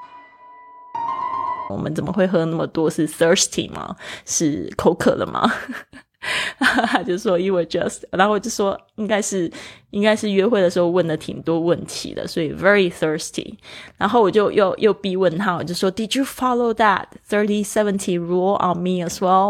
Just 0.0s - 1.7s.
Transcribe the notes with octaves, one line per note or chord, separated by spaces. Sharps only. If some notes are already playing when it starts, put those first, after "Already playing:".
Already playing: B5
A#5
C6
B5
C6
B5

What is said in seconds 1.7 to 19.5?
我们怎么会喝那么多？是 thirsty 吗？是口渴了吗？他 就说，You were just，然后我就说，应该是，应该是约会的时候问了挺多问题的，所以 very thirsty。然后我就又又逼问他，我就说，Did you follow that thirty seventy rule on me as well？